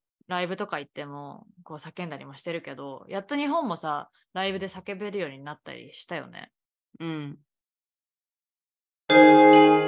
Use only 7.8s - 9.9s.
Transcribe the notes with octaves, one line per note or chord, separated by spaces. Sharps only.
D#3 G#4 C5
G#5 F#7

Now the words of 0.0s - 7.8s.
ライブとか行ってもこう叫んだりもしてるけど、やっと日本もさ、ライブで叫べるようになったりしたよね。うん。